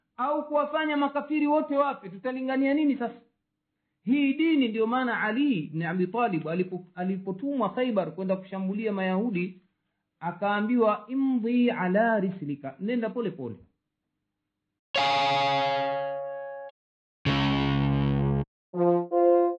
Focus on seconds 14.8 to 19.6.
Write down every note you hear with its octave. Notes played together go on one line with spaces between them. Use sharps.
C#5 F5 G#5
C#2 C#3
F3
F4 C5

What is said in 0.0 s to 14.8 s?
au kuwafanya makafiri wote wape tutalingania nini sasa hii dini ndio maana ali bni abitalib alipotumwa khaibar kwenda kushambulia mayahudi akaambiwa imdhi ala rislika. Nenda pole pole.